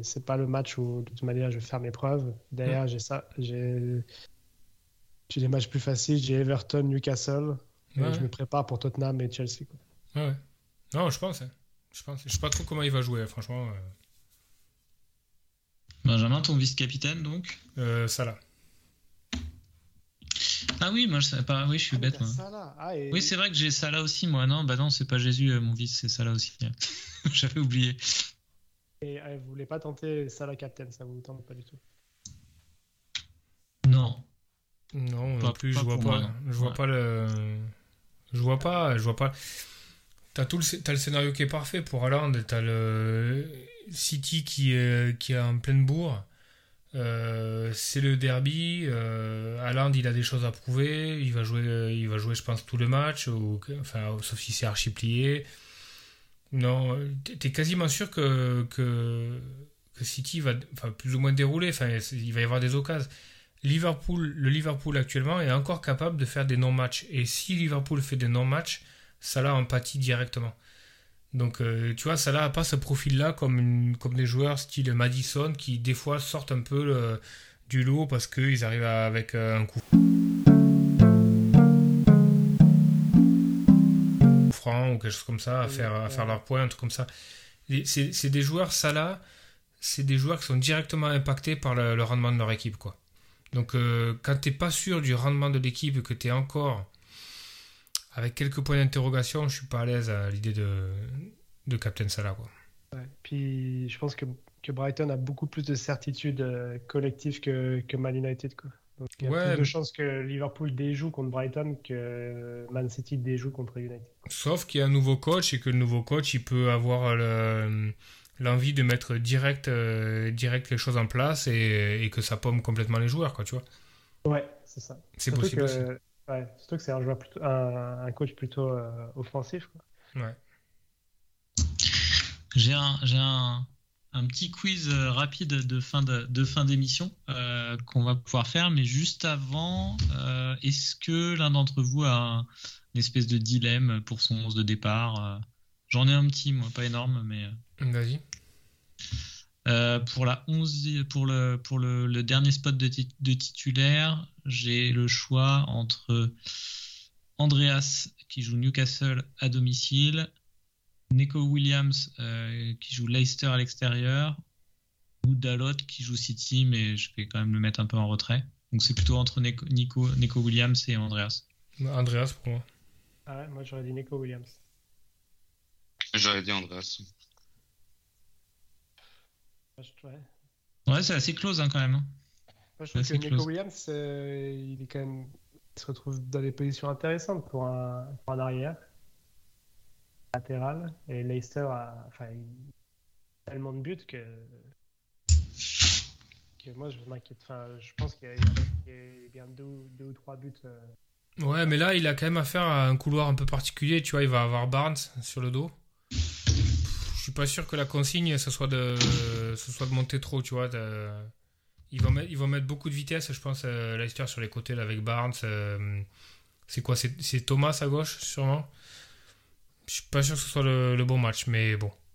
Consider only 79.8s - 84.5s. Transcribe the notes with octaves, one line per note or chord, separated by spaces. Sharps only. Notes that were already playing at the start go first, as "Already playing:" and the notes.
F3 A3 C#4
D3 F#3 A3 C#4
A2 F3 A3
D3 F#3 A#3
D3 F3 G#3
D#3 F#3 A3
F3 A#3 C#4
E3 G3 C4
C#3 F#3 A#3